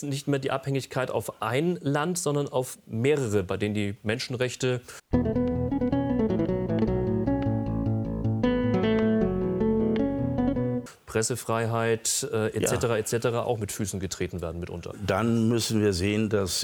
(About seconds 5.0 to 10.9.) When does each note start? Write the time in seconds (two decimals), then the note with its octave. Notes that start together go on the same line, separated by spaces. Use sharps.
5.13 E2 B2 B3
5.25 A3
5.33 E1 B3
5.51 E2 B2
5.71 E1 C#4
5.81 B3
5.91 E2 B2 C#4
6.10 B1 B3
6.19 A3
6.29 A2 F#3
6.39 E3
6.49 B1 F#3
6.69 A2 E3
6.82 A3
6.87 B1 F#3
7.07 A2
7.26 B1 C#4
7.46 A2
7.66 A1
7.86 A2
8.05 A1
8.24 A2
8.43 A1 B3
8.63 A2
8.74 F#3
8.82 A1 A3
9.02 A2
9.21 F#1 F#3
9.41 E2 B2
9.60 F#1 A3
9.80 E2 B2
9.99 F#1 C#4
10.18 E2 B2
10.38 F#1 B3
10.47 C#4
10.56 B2 B3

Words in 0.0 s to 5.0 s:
nicht mehr die Abhängigkeit auf ein Land, sondern auf mehrere, bei denen die Menschenrechte,